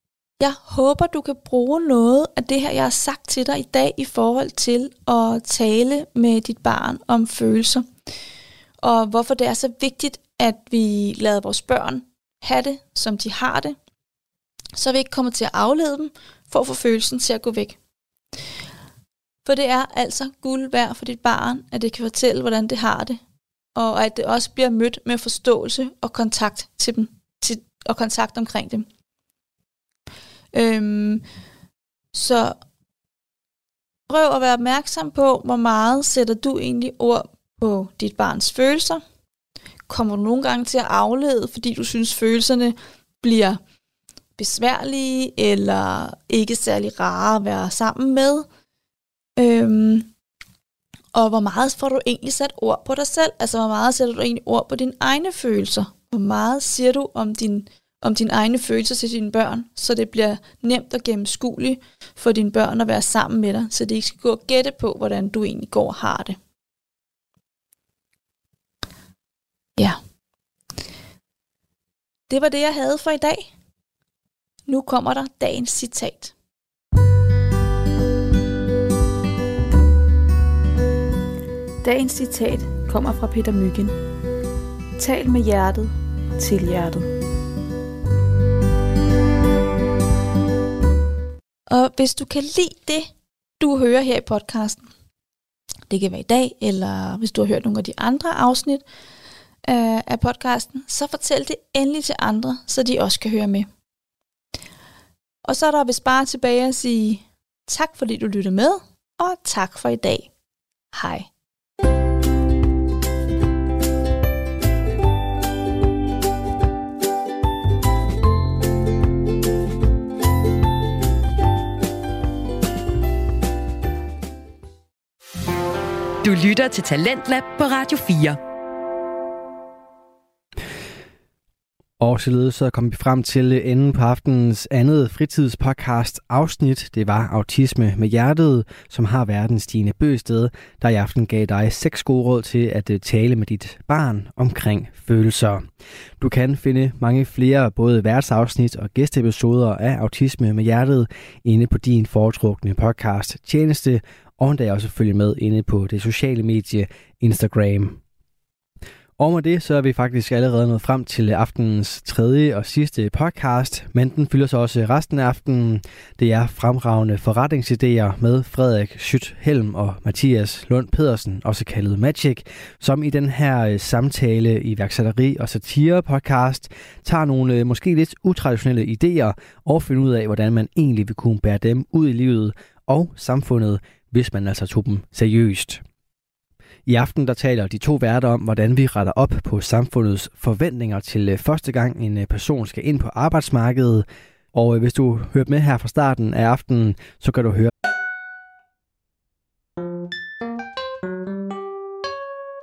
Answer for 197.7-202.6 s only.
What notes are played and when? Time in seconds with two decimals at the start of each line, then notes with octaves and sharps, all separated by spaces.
197.84 F#5
199.77 F3
200.12 A6
200.41 A#3
200.59 G5
200.77 C5
201.03 F#3
201.27 G3
201.51 G4
202.04 C#5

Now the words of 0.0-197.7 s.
Jeg håber, du kan bruge noget af det her, jeg har sagt til dig i dag i forhold til at tale med dit barn om følelser. Og hvorfor det er så vigtigt, at vi lader vores børn have det, som de har det, så vi ikke kommer til at aflede dem for at få følelsen til at gå væk. For det er altså guld værd for dit barn, at det kan fortælle, hvordan det har det, og at det også bliver mødt med forståelse og kontakt til dem, til, og kontakt omkring dem. Øhm, så prøv at være opmærksom på, hvor meget sætter du egentlig ord på dit barns følelser. Kommer du nogle gange til at aflede, fordi du synes, følelserne bliver besværlige eller ikke særlig rare at være sammen med? Øhm, og hvor meget får du egentlig sat ord på dig selv? Altså, hvor meget sætter du egentlig ord på dine egne følelser? Hvor meget siger du om din om dine egne følelser til dine børn, så det bliver nemt og gennemskueligt for dine børn at være sammen med dig, så de ikke skal gå og gætte på, hvordan du egentlig går og har det. Ja. Det var det, jeg havde for i dag. Nu kommer der dagens citat. Dagens citat kommer fra Peter Myggen. Tal med hjertet til hjertet. Og hvis du kan lide det, du hører her i podcasten, det kan være i dag, eller hvis du har hørt nogle af de andre afsnit øh, af podcasten, så fortæl det endelig til andre, så de også kan høre med. Og så er der vist bare tilbage at sige tak, fordi du lyttede med, og tak for i dag. Hej. Du lytter til Talentlab på Radio 4. Og således så kom vi frem til enden på aftenens andet fritidspodcast afsnit. Det var Autisme med Hjertet, som har været Stine Bøsted, der i aften gav dig seks gode råd til at øh, tale med dit barn omkring følelser. Du kan finde mange flere både værtsafsnit og gæsteepisoder af Autisme med Hjertet inde på din foretrukne podcast tjeneste, og endda også følge med inde på det sociale medie Instagram. Og med det, så er vi faktisk allerede nået frem til aftenens tredje og sidste podcast, men den fylder så også resten af aftenen. Det er fremragende forretningsidéer med Frederik Schütt Helm og Mathias Lund Pedersen, også kaldet Magic, som i den her øh, samtale i værksætteri og satire podcast tager nogle øh, måske lidt utraditionelle idéer og finder ud af, hvordan man egentlig vil kunne bære dem ud i livet og samfundet, hvis man altså tog dem seriøst. I aften der taler de to værter om, hvordan vi retter op på samfundets forventninger til øh, første gang en øh, person skal ind på arbejdsmarkedet. Og øh, hvis du hørte med her fra starten af aftenen, så kan du høre,